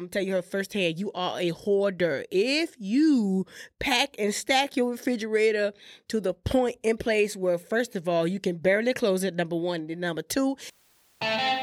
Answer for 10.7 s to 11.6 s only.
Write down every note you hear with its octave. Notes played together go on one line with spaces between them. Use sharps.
A3
C4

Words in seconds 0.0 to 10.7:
I'm tell you her firsthand. You are a hoarder. If you pack and stack your refrigerator to the point in place where first of all you can barely close it. Number one. Then number two,